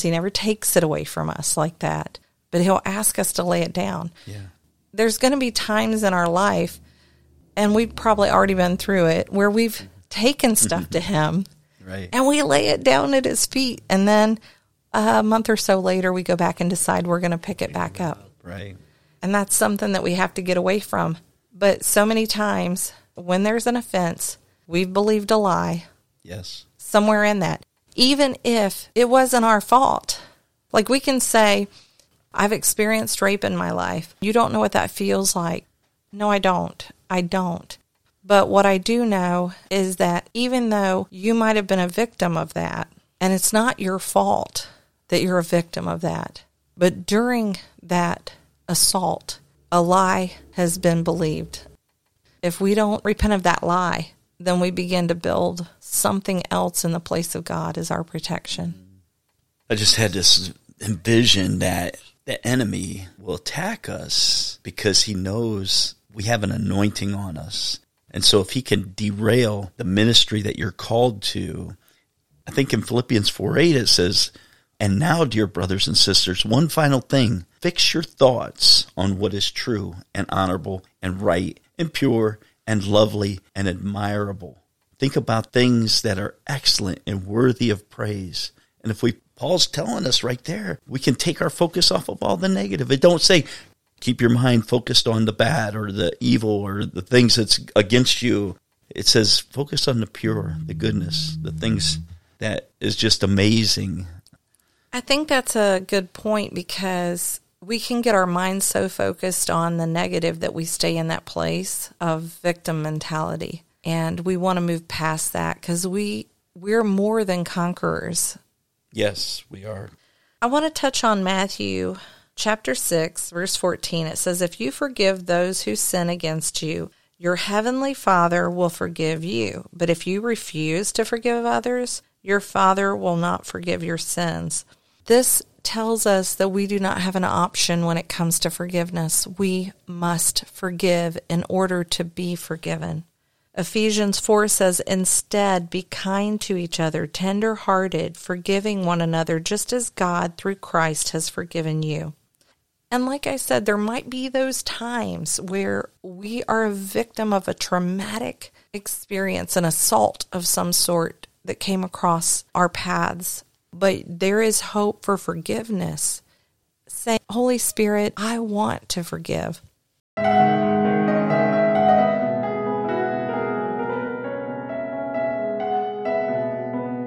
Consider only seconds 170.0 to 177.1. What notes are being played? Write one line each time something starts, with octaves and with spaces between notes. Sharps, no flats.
G#2 E5
F#5
E5
D#3
G#2
D#3
C#4 D#5
D#3 E5
C#4 E5
G#2 F#5
D#5
B3 E5
B2
B2 G#4
B3
E4
B3 F#4
B2
A#4
B2 G#4
F#3
B2 A#4
B4
B2 A#4
C#4 C#5
B2
C#4 E5
C#4
B2 E5
G#3
G#3 F#5
G#3
B3 E5
B2
B2
B3